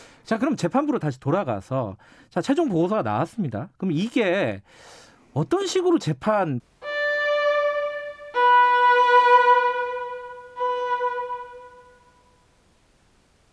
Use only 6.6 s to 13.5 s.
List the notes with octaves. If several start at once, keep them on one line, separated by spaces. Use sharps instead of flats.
D5
B4
B4